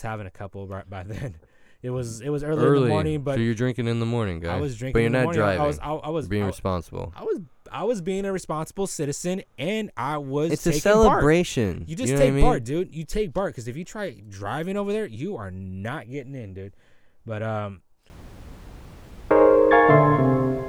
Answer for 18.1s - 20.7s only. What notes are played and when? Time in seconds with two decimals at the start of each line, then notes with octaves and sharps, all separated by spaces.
19.31 D#4 G#4 A#4 C5 C#5
19.71 A#4 F5 G#5 C#6 G#6 A6
19.88 A#2 D3 E5 C6
20.18 C3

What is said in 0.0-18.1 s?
having a couple right by then. It was it was early, in the morning, but so you're drinking in the morning, guy. I was drinking. but you're in the not morning. Driving. I was I, I was being I, responsible. I was I was being a responsible citizen and I was It's a part. celebration. You just know take I mean? part, dude. You take part because if you try driving over there, you are not getting in, dude. But um,